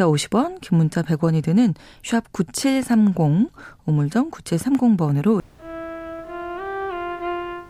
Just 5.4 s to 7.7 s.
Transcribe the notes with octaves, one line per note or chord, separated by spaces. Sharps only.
E4
F4
G4
F4
F4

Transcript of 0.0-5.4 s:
50원, 긴 문자 100원이 드는 샵 9730, 우물정 9730번으로